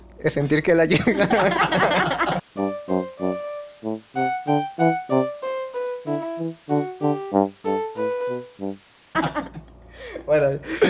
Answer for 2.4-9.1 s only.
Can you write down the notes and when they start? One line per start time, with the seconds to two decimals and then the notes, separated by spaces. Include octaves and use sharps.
2.57 G2 D5
2.89 F#2 C5
3.20 F#2 D5
3.84 A2
4.16 C3 F#5
4.47 D3 G5
4.79 E3 F#5
5.10 C3 D5
5.43 C5
5.74 B4
6.06 D3 E4
6.38 E3
6.69 D3 F#4
7.01 D3 G4
7.33 G2
7.65 G2 A4
7.97 A2 B4
8.28 B2
8.60 G2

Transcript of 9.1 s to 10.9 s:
bueno,